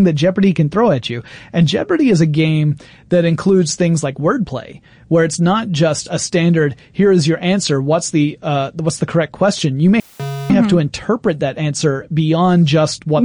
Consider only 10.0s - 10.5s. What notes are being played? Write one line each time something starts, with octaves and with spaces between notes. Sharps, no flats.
C#3